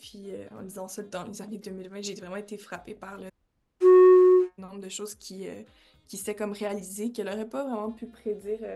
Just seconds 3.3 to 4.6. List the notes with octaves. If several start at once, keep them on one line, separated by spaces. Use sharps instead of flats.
F#4